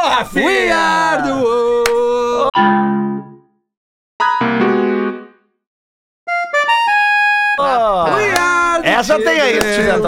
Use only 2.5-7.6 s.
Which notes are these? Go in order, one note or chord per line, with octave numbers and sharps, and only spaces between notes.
C#2 F#2 G#3 F4 G5 B5
A#5 B5 D#6 F#6 G#6
C2 A#3
G#3 B3 F#4 G4
F5
D5
A#5
G#5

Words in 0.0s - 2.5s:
We Are the World.